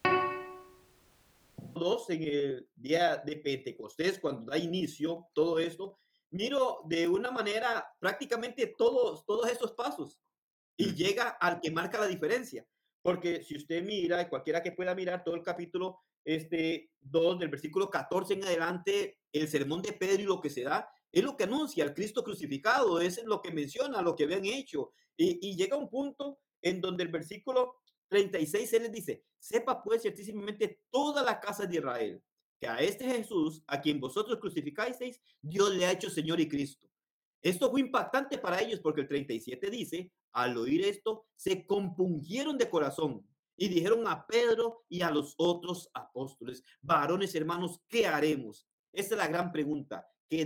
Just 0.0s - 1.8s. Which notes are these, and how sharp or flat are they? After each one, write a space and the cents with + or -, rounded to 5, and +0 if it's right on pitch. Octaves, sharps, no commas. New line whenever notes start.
D4 -10 F#4 +0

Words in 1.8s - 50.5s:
2, en el día de Pentecostés, cuando da inicio todo esto, miro de una manera prácticamente todos, todos estos pasos y llega al que marca la diferencia. Porque si usted mira, cualquiera que pueda mirar todo el capítulo este 2 del versículo 14 en adelante, el sermón de Pedro y lo que se da, es lo que anuncia al Cristo crucificado, es lo que menciona, lo que habían hecho. Y, y llega un punto en donde el versículo 36, él les dice, sepa pues ciertísimamente toda la casa de Israel, que a este Jesús, a quien vosotros crucificáis, Dios le ha hecho Señor y Cristo. Esto fue impactante para ellos porque el 37 dice, al oír esto, se compungieron de corazón y dijeron a Pedro y a los otros apóstoles, varones hermanos, ¿qué haremos? Esa es la gran pregunta. ¿Qué